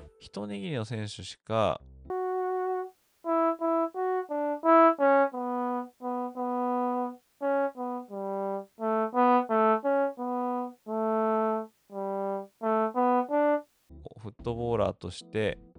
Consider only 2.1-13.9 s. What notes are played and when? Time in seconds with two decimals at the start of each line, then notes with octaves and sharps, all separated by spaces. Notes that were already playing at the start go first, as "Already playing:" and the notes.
Already playing: F#4
3.26 E4
3.61 E4
3.96 F#4
4.30 D4
4.64 E4
5.00 C#4
5.34 B3
6.03 B3
6.38 B3
7.42 C#4
7.77 B3
8.11 G3
8.80 A3
9.15 B3
9.50 A3
9.85 C#4
10.19 B3
10.89 A3
11.92 G3
12.62 A3
12.96 B3
13.31 D4